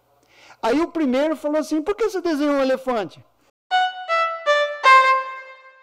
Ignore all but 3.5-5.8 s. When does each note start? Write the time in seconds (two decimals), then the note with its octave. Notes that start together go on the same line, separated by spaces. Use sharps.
3.71 F#5
4.09 E5
4.46 D5
4.84 C5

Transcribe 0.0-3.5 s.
Aí o primeiro falou assim: por que você desenhou um elefante?